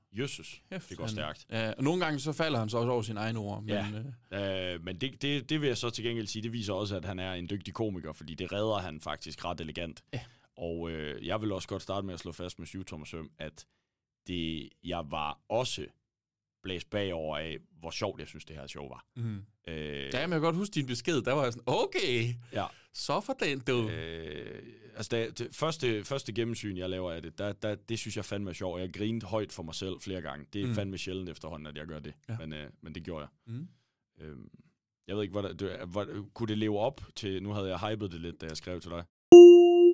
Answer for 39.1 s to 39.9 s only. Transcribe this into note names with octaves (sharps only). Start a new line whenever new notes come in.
F4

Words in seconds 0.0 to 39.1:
Jesus, det går stærkt. Ja, og nogle gange så falder han så også over sine egne ord. Men, Ja, øh, øh, men det, det, det vil jeg så til gengæld sige, det viser også, at han er en dygtig komiker, fordi det redder han faktisk ret elegant. Ja. Og øh, jeg vil også godt starte med at slå fast med syv tommer søm, at det, jeg var også blæst bagover af, hvor sjovt jeg synes, det her show var. Mhm. Øh, ja, men jeg kan godt huske din besked. Der var jeg sådan, okay, ja. så for den, du. Øh, altså, da, det første, første gennemsyn, jeg laver af det, der, der, det synes jeg fandme er sjovt. Jeg grinede højt for mig selv flere gange. Det er Mm. mm. fandme sjældent efterhånden, at jeg gør det. Ja. Men, øh, men det gjorde jeg. Mm. Øhm, jeg ved ikke, hvad det, hvad, kunne det leve op til... Nu havde jeg hypet det lidt, da jeg skrev til dig.